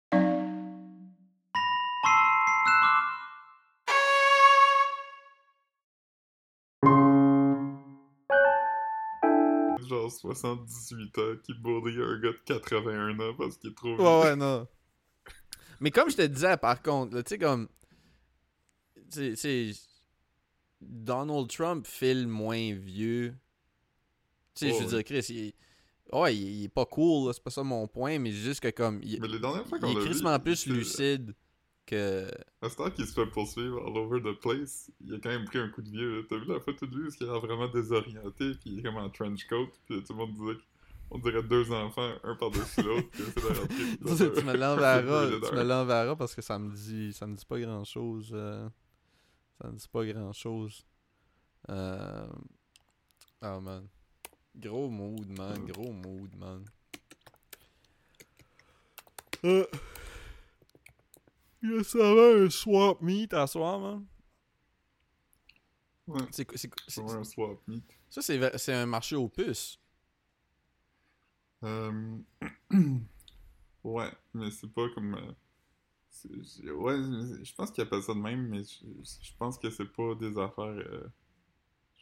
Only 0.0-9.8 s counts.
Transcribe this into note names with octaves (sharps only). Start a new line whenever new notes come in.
F#3 C4 D#4 D5 F5
B5 A#6 F7
A5 C6 C#6 E6 C7 D#7
C7
E6 F#6 E7
C6 D6 F6
C#5
C#3 C6
C#5 G#5 F#6 G6
A5
D4 E4 A4 E5 G5 G#5